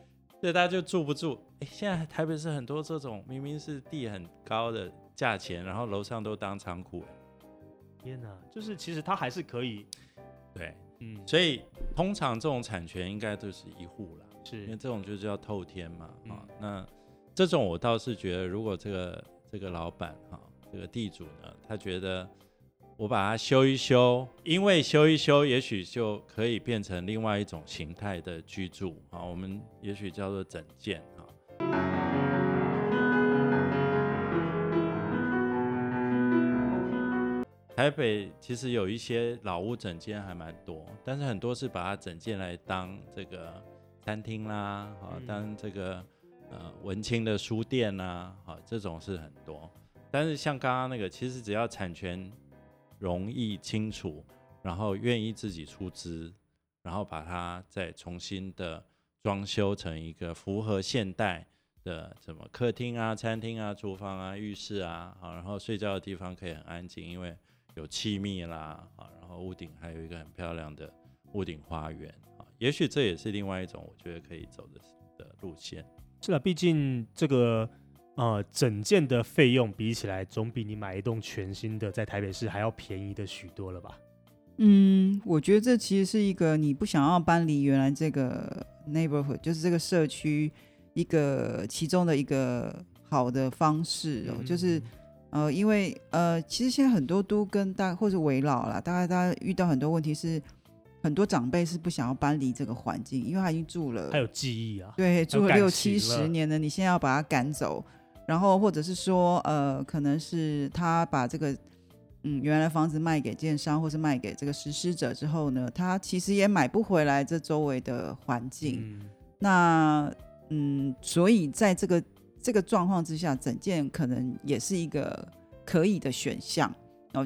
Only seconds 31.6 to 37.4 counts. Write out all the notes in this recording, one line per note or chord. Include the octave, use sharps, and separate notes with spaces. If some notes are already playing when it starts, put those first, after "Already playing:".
Already playing: C#3 F#3 E4
F#2
E2
C#3
F#3
E1
G#3
B3
G#4
C#3
F#2
C#3
G#3
F#1
E3
G#3
E4
G#2
B3
F#4
B2
B2
B2
B3
E4
C#2
F#3
B3
F#4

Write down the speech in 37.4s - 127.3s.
台北其实有一些老屋整间还蛮多，但是很多是把它整件来当这个餐厅啦，啊，当这个呃文青的书店呐，啊，这种是很多。但是像刚刚那个，其实只要产权容易清楚，然后愿意自己出资，然后把它再重新的装修成一个符合现代的什么客厅啊、餐厅啊、厨房啊、浴室啊，好，然后睡觉的地方可以很安静，因为有气密啦，好，然后屋顶还有一个很漂亮的屋顶花园啊，也许这也是另外一种我觉得可以走的的路线。是了，毕竟这个。呃，整件的费用比起来，总比你买一栋全新的在台北市还要便宜的许多了吧？嗯，我觉得这其实是一个你不想要搬离原来这个 neighborhood，就是这个社区 一个其中的一个好的方式哦。就是呃，因为呃，其实现在很多都跟大或者围绕了，大概大家遇到很多问题是，很多长辈是不想要搬离这个环境，因为他已经住了，还有记忆啊，对，住了六七十年了，你现在要把他赶走。然后，或者是说，呃，可能是他把这个，嗯，原来房子卖给建商，或是卖给这个实施者之后呢，他其实也买不回来这周围的环境。那，嗯，所以在这个这个状况之下，整件可能也是一个可以的选项哦。